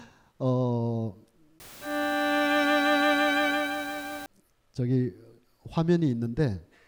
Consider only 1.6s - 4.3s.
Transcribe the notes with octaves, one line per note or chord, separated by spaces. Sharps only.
D4 G5